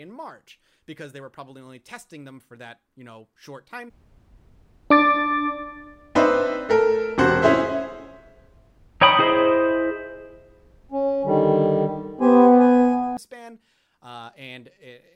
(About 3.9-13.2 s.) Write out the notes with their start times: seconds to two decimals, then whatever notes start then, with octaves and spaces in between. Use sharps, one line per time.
4.90 D4 D6 A6
6.15 C4 D4 D#4 B4 C5 E5
6.69 A3 A4 A#4
7.18 E1 C3 F#4 C5 F#5
7.42 C#4 E4 G#4 C5 E5
9.01 D#4 C#5 G5 B5 D#6
9.19 E4 G#4 C5 D#5
10.92 C#4
11.25 D3 D#3 G3
12.20 B3 G4 C5 G#5
12.60 G#5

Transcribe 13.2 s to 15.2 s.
span, uh, and uh,